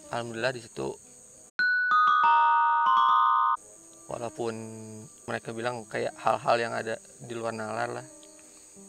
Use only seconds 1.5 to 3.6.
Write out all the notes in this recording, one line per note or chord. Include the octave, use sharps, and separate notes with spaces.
F#6
D#6
D6
A#5
C6
D6
D#6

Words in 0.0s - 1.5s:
alhamdulillah di situ